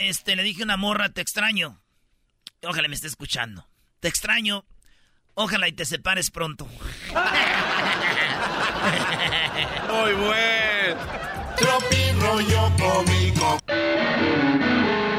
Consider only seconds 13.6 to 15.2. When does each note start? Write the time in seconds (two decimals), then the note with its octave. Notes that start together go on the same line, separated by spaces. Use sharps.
13.69 E4 D5
13.97 F#3 A#3 G4 D#5
14.18 D4 E4 G4 A#4
14.35 D3 C#4
14.61 A3 B3 D#4 B4
14.83 G#3 G#4 A4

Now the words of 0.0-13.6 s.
este, le dije a una morra, te extraño. Ojalá me esté escuchando. Te extraño. Ojalá y te separes pronto. Muy buen. Tropi rollo cómico.